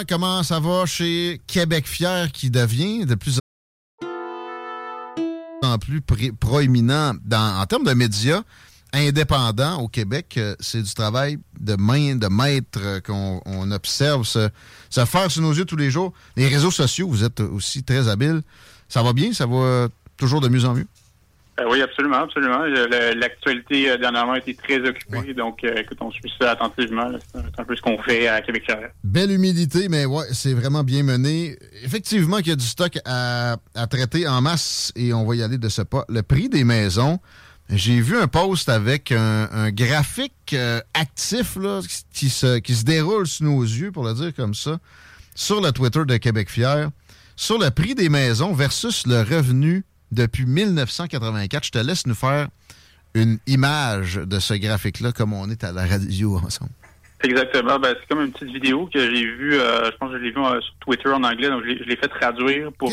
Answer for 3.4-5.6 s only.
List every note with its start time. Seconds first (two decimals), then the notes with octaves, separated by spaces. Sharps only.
4.02 B3 F4 A4
5.17 E4